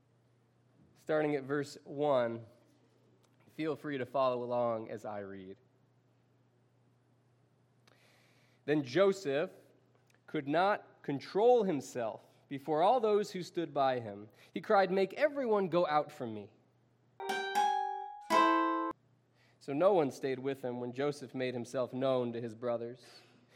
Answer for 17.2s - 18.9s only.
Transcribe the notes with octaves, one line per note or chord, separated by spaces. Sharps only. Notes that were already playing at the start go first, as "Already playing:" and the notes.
Already playing: G4 A#4
G5
G#5
E4 A4 C5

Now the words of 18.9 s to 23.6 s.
So no one stayed with him when Joseph made himself known to his brothers.